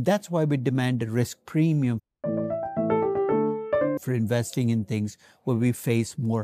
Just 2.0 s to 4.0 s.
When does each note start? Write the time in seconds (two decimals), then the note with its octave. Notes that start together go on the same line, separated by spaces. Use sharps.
2.24 A2 E3 A3 D5
2.37 D5
2.50 E5
2.63 G5
2.77 A2 E3 A3 E5
2.90 A4
3.02 G4
3.15 G4
3.28 D3 A3 A4
3.73 D5
3.81 D3 C5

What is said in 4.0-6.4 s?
for investing in things where we face more